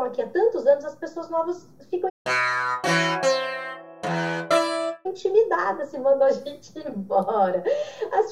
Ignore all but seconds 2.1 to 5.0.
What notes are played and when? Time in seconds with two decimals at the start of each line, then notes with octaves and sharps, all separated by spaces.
2.26 B2
2.84 E3 C#4 F#4
3.23 C4
4.03 E2 G#2
4.51 E4 D5 E5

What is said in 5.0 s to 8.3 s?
intimidadas se mandam a gente embora. Mas